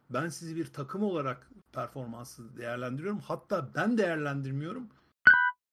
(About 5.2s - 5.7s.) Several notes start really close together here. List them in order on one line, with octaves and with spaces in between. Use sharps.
F#6 G6 B5